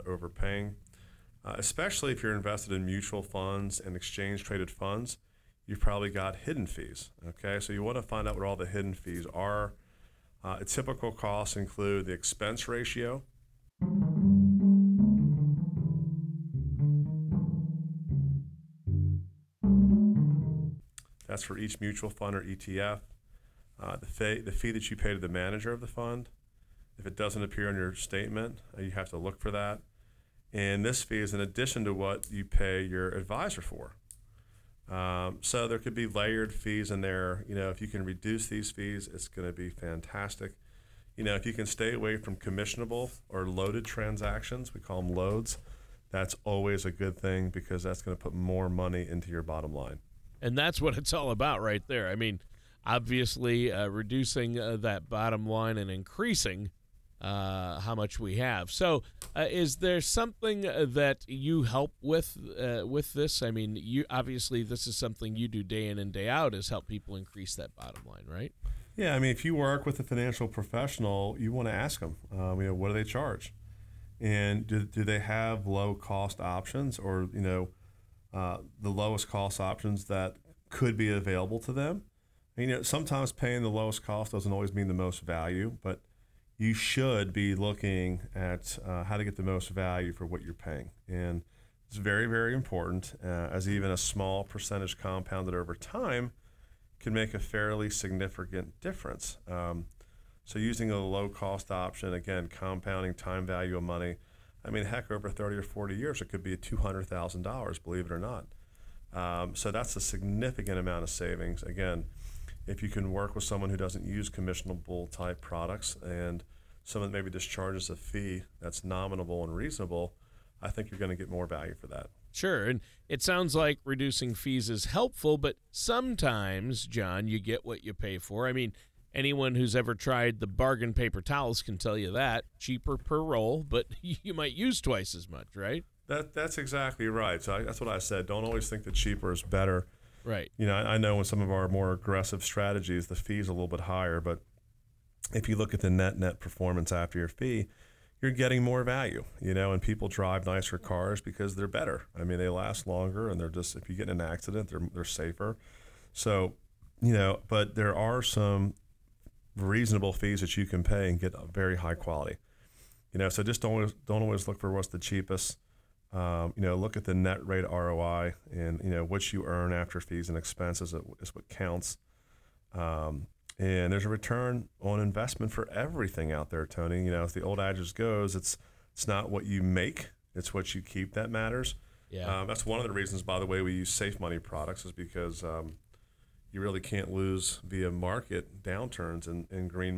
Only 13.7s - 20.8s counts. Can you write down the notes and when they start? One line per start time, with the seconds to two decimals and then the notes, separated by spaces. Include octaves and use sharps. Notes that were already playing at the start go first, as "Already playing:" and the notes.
13.81 E3 F#3
13.95 F#3
14.02 D#3 F3
14.16 G#3
14.20 F#2 C#3 F3 G3
14.60 G3 A3
14.98 D#2 C#3 G#3 A#3
15.17 D3 E3
15.31 D#3
15.37 D3 E3
15.57 D#3 F3
15.76 E2 B2 D3 E3
16.54 D2 C3
16.79 D3
17.05 D#3
17.31 F2 C3 D#3 F3
18.09 E2 C#3
18.87 F#2 D3
19.63 C#2 B2 G3 A3
19.81 A3
19.90 F#3 G#3
20.15 D3 E3
20.30 E3
20.41 F2 C3 D#3